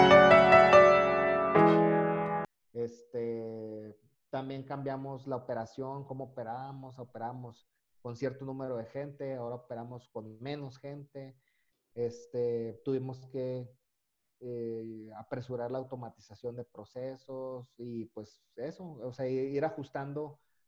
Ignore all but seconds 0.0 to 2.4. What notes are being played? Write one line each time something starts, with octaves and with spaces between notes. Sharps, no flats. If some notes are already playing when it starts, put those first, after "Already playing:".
Already playing: D2 C#3 F#3 F#5
D5
E5
E5
D5
E3 G#3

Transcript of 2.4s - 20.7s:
este, también cambiamos la operación, cómo operamos, operamos con cierto número de gente, ahora operamos con menos gente, este, tuvimos que eh, apresurar la automatización de procesos y pues eso, o sea, ir ajustando